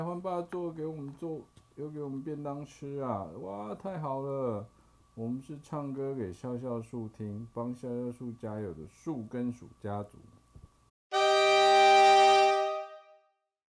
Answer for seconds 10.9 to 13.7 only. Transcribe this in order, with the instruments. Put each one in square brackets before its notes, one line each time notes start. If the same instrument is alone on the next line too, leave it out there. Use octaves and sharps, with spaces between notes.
[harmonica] G4 D#5 G5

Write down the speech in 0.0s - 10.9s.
欢爸做给我们做，有给我们便当吃啊！哇，太好了！我们是唱歌给笑笑树听，帮笑笑树加油的树根鼠家族。